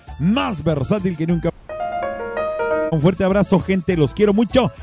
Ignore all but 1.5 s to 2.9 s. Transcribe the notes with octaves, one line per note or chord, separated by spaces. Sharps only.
D#5
F5
F5
C#5
A#4
D#5
A#4
D#4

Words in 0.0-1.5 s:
Más versátil que nunca.